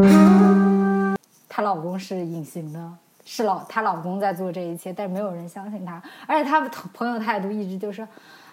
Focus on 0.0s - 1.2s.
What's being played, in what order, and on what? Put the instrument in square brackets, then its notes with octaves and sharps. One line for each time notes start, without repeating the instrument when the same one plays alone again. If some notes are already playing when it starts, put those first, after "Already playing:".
Already playing: [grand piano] G3
[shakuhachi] D#4
F#4
G#4
G4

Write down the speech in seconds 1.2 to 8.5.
她老公是隐形的，是老她老公在做这一切，但是没有人相信她。而且她朋友态度一直就是，